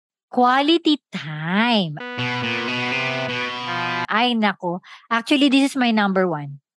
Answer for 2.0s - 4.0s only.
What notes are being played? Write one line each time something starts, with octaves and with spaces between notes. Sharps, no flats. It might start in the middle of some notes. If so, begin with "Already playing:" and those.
Already playing: B3
B2
A#2
B2
C3
B2
F3